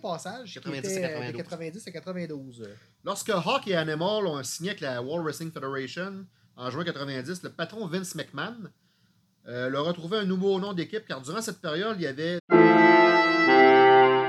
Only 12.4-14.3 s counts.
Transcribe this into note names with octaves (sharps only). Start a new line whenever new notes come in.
E3 F3 A3 F4 E5
C3